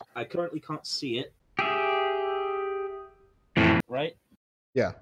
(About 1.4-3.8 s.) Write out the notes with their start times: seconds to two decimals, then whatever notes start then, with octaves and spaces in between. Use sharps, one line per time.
1.59 G4 G#4 E5
3.57 F2 A2 E3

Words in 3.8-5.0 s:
Right. Yeah.